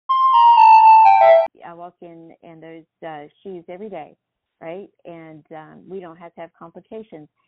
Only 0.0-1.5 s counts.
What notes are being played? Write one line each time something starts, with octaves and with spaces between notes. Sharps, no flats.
C6
A#5
A5
G5
E5